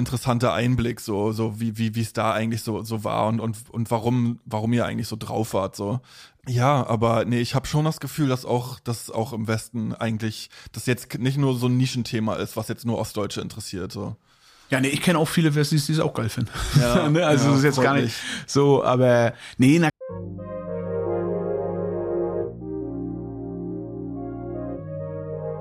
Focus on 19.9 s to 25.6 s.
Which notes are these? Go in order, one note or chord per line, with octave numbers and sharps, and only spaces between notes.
C5
G1 G2 F3 A#4 C#5
C5 D#5
A#4 C#5
G4 A#4
F4 G#4
A#1 A#2 F3 G4 A#4
D#4 G4
C#4 F4
D#4 G4
C#5 F5
C#5 F5
C#5
C5 D#5
G#1 G2 D#3 C#5
D#5
A#4 C#5
G#4 C5